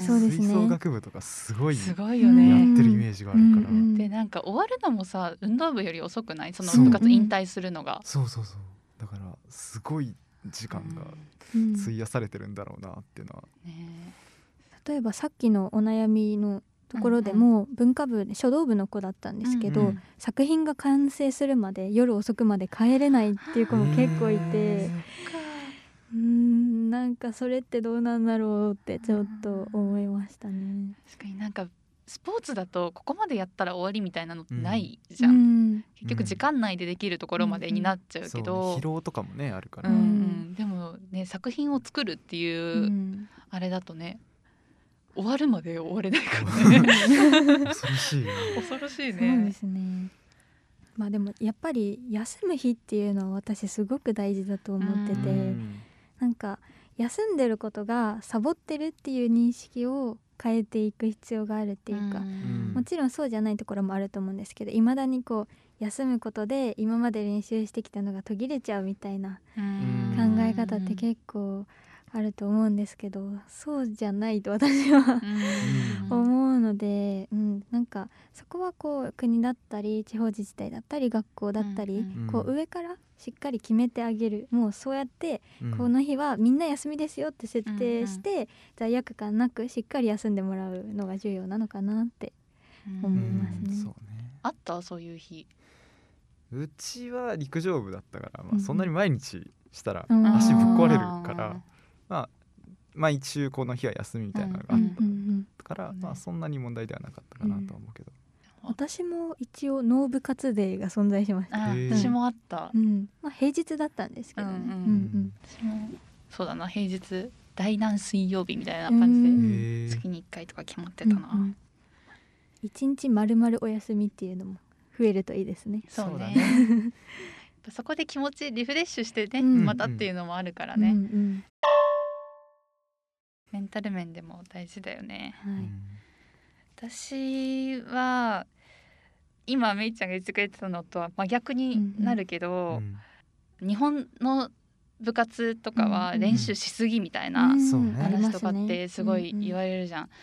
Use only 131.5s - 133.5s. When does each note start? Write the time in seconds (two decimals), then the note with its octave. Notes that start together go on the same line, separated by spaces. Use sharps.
131.63 D5 A5 C6 C#6 A6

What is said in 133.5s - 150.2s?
メンタル面でも大事だよね。はい。私は今めいちゃんが言ってくれてたのとは真逆になるけど、うん。日本の部活とかは練習しすぎみたいな話とかってすごい言われれるじゃん。